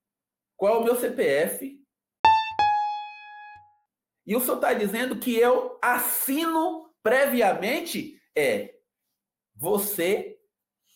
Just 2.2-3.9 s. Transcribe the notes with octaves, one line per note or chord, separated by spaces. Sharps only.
A5
G#5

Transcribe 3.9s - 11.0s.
e o senhor está dizendo que eu assino previamente? É, você,